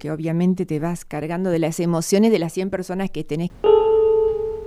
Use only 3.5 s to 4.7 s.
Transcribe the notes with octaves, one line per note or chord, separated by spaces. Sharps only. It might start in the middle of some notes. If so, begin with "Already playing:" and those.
G#4 A4